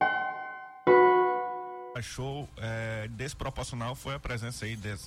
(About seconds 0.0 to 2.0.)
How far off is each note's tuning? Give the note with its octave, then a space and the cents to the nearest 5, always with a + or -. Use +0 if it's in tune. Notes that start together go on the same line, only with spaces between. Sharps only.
F#5 +45 C6 +0
F#4 -20 B4 +0